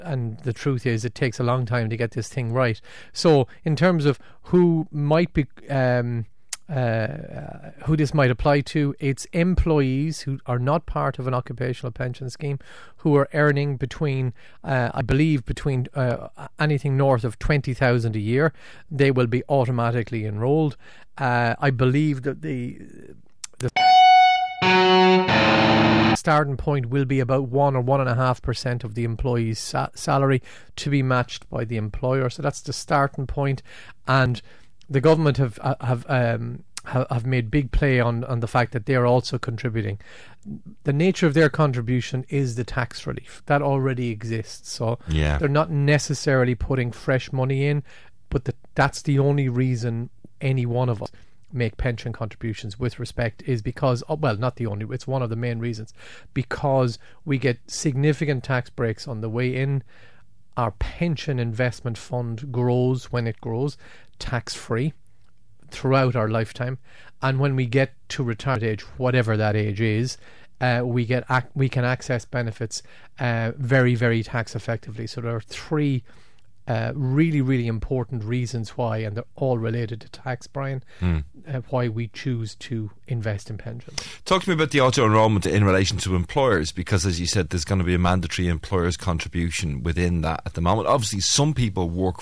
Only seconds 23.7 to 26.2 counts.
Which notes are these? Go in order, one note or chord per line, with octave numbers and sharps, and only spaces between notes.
F#5
F#3
D#2 A2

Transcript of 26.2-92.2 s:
starting point will be about one or one and a half percent of the employee's sa- salary to be matched by the employer. So that's the starting point, and the government have uh, have um, have made big play on, on the fact that they're also contributing. The nature of their contribution is the tax relief that already exists. So yeah. they're not necessarily putting fresh money in, but the, that's the only reason any one of us make pension contributions with respect is because oh, well not the only it's one of the main reasons because we get significant tax breaks on the way in our pension investment fund grows when it grows tax free throughout our lifetime. And when we get to retirement age, whatever that age is, uh, we get ac- we can access benefits uh, very very tax effectively. So there are three uh, really, really important reasons why, and they're all related to tax, Brian, mm. uh, why we choose to invest in pensions. Talk to me about the auto enrolment in relation to employers, because as you said, there's going to be a mandatory employer's contribution within that at the moment. Obviously, some people work